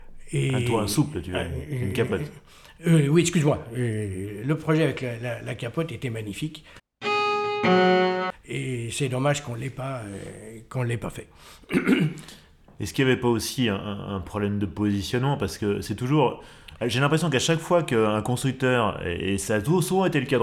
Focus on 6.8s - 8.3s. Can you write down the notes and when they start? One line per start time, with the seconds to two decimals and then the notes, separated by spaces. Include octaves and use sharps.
7.03 G#4
7.63 F#3